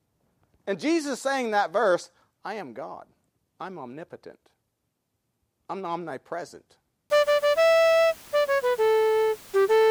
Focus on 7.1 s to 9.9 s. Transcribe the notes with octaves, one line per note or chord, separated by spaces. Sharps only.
D5
D5
D5
E5
D5
C#5
B4
A4
G4
A4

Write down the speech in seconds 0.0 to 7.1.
And Jesus saying that verse, I am God. I'm omnipotent. I'm omnipresent.